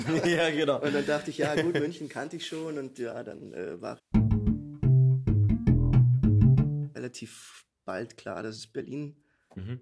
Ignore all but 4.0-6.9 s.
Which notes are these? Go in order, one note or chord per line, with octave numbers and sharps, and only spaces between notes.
A2
G#2
D3
C3
G#2
A#3
E1
B2
G#2
C3
D3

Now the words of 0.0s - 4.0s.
ja, genau. Und dann dachte ich, ja gut, München kannte ich schon und ja, dann äh, war